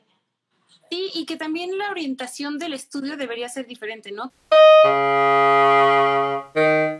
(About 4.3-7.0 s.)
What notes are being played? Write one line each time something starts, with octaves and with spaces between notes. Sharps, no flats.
D#5
C#3
D#3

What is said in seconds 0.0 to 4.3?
Sí, y que también la orientación del estudio debería ser diferente, ¿no?